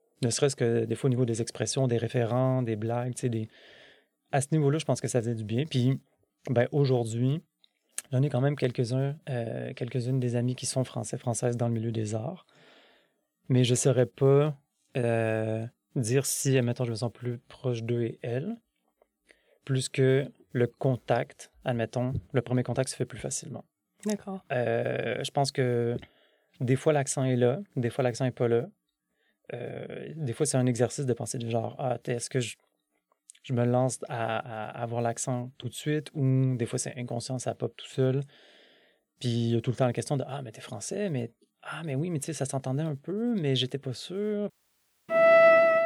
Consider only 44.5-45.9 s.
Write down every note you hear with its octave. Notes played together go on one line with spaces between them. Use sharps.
E5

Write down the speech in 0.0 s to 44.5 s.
Ne serait-ce que des fois au niveau des expressions, des référents, des blagues, tu sais, des... à ce niveau-là, je pense que ça faisait du bien. Puis, ben, aujourd'hui, j'en ai quand même quelques-uns, euh, quelques-unes des amis qui sont français, françaises dans le milieu des arts. Mais je ne saurais pas euh, dire si, admettons, je me sens plus proche d'eux et elles, plus que le contact, admettons, le premier contact se fait plus facilement. D'accord. Euh, je pense que des fois l'accent est là, des fois l'accent est pas là. Euh, des fois, c'est un exercice de penser du genre, ah, est-ce que je, je, me lance à, avoir l'accent tout de suite ou des fois, c'est inconscient, ça pop tout seul. Puis il y a tout le temps la question de, ah, mais t'es français, mais, ah, mais oui, mais tu sais, ça s'entendait un peu, mais j'étais pas sûr.